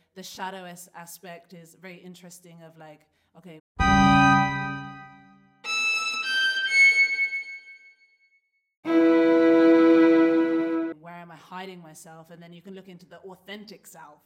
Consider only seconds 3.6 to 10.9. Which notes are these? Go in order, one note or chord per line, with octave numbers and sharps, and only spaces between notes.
C#3 G3 C#4 G5 B5 D#6
E6
G6
C#7
E4 B4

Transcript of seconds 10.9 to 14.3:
where am i hiding myself and then you can look into the authentic self